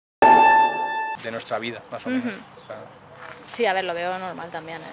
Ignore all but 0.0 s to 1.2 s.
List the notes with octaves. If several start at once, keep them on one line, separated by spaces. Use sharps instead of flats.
A5